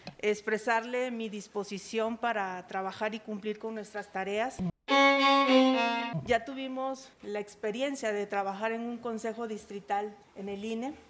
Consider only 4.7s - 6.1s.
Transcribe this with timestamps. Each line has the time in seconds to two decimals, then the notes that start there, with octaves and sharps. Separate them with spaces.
4.89 C#4
5.18 C#4
5.46 C4
5.76 A#3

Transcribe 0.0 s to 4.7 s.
expresarle mi disposición para trabajar y cumplir con nuestras tareas.